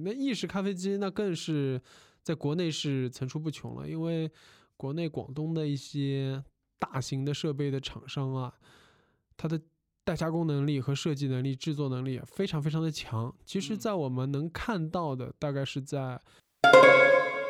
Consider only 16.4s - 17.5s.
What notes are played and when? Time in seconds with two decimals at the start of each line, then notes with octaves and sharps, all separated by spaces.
16.64 F5
16.73 C5
16.83 C#5